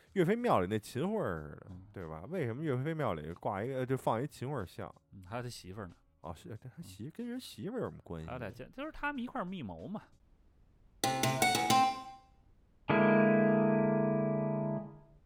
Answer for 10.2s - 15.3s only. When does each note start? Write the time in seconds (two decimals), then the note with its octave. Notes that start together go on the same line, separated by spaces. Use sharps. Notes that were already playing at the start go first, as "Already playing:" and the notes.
11.04 C3
11.23 C3
11.42 F#5
11.55 E2
11.70 C4
12.89 D3 G#3 A#3 E4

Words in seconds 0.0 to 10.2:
岳飞庙里那秦桧儿似的，嗯对吧？为什么岳飞庙里挂一个就放一秦桧像？嗯还有他媳妇儿呢，哦，是这他媳跟人媳妇儿有什么关系？还有俩家，就是他们一块儿密谋嘛。